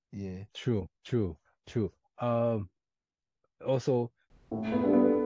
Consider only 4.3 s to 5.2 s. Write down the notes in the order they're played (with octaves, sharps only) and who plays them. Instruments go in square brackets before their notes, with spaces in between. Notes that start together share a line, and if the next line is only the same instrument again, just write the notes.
[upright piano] A2
[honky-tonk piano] B3
[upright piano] G3 D4 A4
[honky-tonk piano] B3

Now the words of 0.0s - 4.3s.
Yeah. True, true, true. Um also